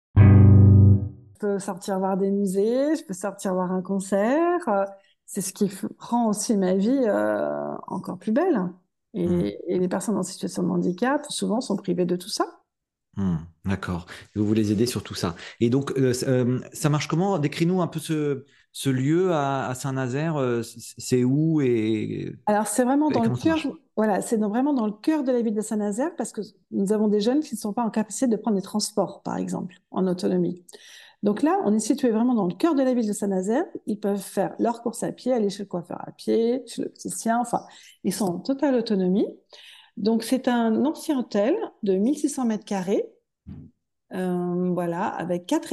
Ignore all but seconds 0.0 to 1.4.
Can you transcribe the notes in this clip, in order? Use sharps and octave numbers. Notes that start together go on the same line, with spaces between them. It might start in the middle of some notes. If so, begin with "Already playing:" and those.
G2 B2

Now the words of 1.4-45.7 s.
peux sortir voir des musées, je peux sortir voir un concert. C'est ce qui rend aussi ma vie euh, encore plus belle. Et, mmh. et, les personnes en situation de handicap, souvent, sont privées de tout ça. Mmh, D'accord. Vous voulez aider sur tout ça. Et donc, euh, euh, ça marche comment? Décris-nous un peu ce, ce lieu à, à Saint-Nazaire. c'est où et Alors, c'est vraiment dans le cœur. Voilà, c'est vraiment dans le cœur de la ville de Saint-Nazaire parce que nous avons des jeunes qui ne sont pas en capacité de prendre des transports, par exemple, en autonomie. Donc là, on est situé vraiment dans le cœur de la ville de Saint-Nazaire. Ils peuvent faire leurs courses à pied, aller chez le coiffeur à pied, chez l'opticien. Enfin, ils sont en totale autonomie. Donc c'est un ancien hôtel de 1600 mètres carrés, euh, voilà, avec quatre